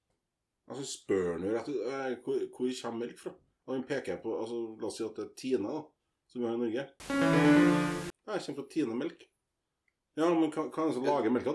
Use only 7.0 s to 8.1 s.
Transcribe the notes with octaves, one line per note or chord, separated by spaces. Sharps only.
C#4
E3
D3
D4
F3